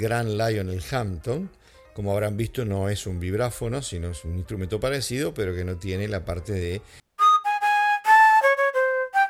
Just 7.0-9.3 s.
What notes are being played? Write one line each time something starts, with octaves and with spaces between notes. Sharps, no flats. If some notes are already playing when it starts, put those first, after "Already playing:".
D#6
G#5
G#5
A5
C#5
C#5
C5
G5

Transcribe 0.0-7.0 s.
gran Lionel Hampton como habrán visto, no es un vibráfono, sino es un instrumento parecido, pero que no tiene la parte